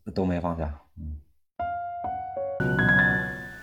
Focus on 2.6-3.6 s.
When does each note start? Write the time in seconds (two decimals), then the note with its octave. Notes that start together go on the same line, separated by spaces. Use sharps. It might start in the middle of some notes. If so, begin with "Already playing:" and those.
Already playing: C#2 B2 F#3 F#6
2.78 C#2 B2 F#3 G#6
2.89 G#6
2.99 A6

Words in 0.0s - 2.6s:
都没放下。